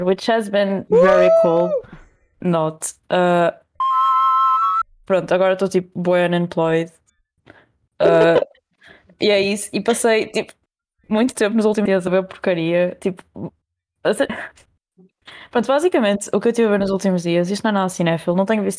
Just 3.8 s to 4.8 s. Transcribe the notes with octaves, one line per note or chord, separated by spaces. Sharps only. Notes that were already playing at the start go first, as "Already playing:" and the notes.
Already playing: C6
E6
C#6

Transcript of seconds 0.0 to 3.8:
which has been very cool. Not. Uh,